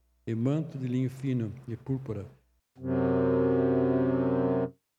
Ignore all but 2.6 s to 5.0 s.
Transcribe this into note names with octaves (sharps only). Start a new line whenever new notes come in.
F#2 C3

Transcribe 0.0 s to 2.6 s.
e manto de linho fino e púrpura.